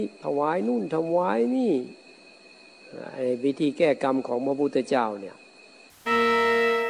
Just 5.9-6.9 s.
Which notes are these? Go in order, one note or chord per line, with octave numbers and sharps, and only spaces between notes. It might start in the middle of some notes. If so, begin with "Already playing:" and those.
A#3 E5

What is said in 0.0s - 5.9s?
ถวายนู่นถวายนี่ไอ้วิธีแก้กรรมของพระพุทธเจ้าเนี่ย